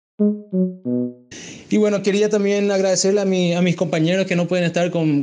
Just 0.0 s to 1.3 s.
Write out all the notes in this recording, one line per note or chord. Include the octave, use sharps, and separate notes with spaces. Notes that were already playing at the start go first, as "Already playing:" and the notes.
G#3
F#3
B2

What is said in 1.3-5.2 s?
Y bueno, quería también agradecerle a, mi, a mis compañeros que no pueden estar con,